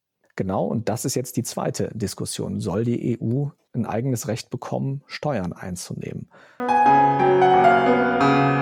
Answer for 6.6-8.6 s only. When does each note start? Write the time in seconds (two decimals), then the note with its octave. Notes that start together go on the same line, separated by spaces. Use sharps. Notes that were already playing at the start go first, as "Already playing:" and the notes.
Already playing: B3
6.69 G#5
6.86 C#3 G#5
7.19 F#3 G5
7.42 F#5
7.53 D#2
7.64 F5
7.86 B3
8.21 C#3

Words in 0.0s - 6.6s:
Genau, und das ist jetzt die zweite Diskussion. Soll die EU ein eigenes Recht bekommen, Steuern einzunehmen?